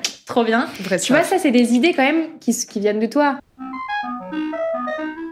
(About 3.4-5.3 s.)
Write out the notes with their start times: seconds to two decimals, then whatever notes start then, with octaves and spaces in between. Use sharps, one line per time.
3.59 C4
3.73 C6
3.88 G#5
4.03 B3
4.20 F#3
4.32 D#4
4.52 E5
4.73 B3
4.87 D#5
4.98 D#4
5.16 E4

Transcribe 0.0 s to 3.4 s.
Trop bien. Tu vois, ça. c'est des idées quand même qui, qui viennent de toi.